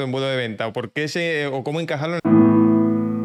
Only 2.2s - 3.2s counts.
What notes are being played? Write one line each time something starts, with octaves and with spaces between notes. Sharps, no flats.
A2 E3 B3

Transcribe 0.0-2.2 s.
embudo de venta o por qué se, o cómo encajarlo en